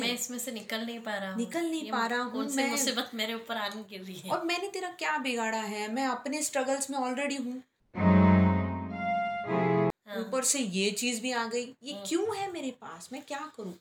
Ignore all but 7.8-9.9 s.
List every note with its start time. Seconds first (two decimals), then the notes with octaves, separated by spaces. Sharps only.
7.95 F#2 F#3 G#3 A3 C4 D#4
8.92 F5
9.47 C3 F3 A3 E4 G#4